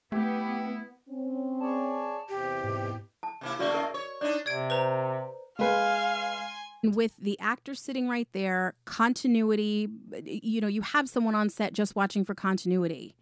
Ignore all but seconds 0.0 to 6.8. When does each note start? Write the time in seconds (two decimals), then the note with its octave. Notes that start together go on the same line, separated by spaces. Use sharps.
0.12 A3 B3 E4 G4
1.09 C4 C#4
1.60 G#4 C#5 D5 A5
2.29 E2 C3 G4
2.63 G#2 B2
3.23 A5
3.41 C3 A#3 E4
3.59 C#3 A3 A#3 F#4 D5
3.74 A#4 D#5
3.94 C#5
4.21 D4 D#4 D5
4.46 C3 D5 G#6 D7
4.70 B4 C5 A#5
5.59 G#3 B4 F5 G#5 C6